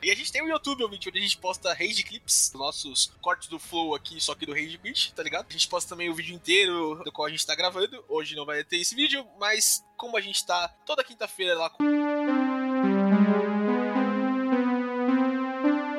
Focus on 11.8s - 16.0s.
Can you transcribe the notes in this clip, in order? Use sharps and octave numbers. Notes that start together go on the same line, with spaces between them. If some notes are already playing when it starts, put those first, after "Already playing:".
Already playing: D4
C4
G3
G#3
B3
C4
B3
C4
D4